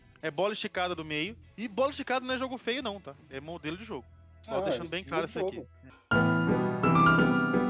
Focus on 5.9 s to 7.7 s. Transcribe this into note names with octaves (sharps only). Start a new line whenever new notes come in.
A2 E3 B3 F6
B2 G3 B3
C3 E3 G3 B3 E6
D6
F6
C3 G3 B3 F6
G3 B3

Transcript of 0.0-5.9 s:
É bola esticada do meio. E bola esticada não é jogo feio, não, tá? É modelo de jogo. Só Ah, deixando bem claro de isso aqui.